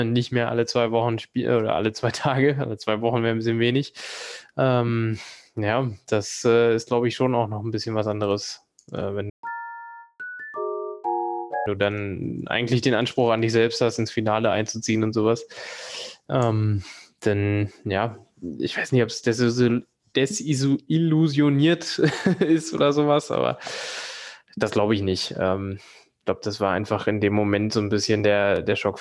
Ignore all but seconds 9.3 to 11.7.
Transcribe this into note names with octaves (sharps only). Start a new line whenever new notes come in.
A#5 F6 A6
F#6
A6
F#4 G#4 D#5 A#5 D6
F4 A#4 F#5 G#5 A#5
A#4 C#5 D5 F#5 G#5 G#6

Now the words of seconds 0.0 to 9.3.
Nicht mehr alle zwei Wochen spielen oder alle zwei Tage, alle zwei Wochen wäre ein bisschen wenig. Ähm, ja, das äh, ist, glaube ich, schon auch noch ein bisschen was anderes, äh, wenn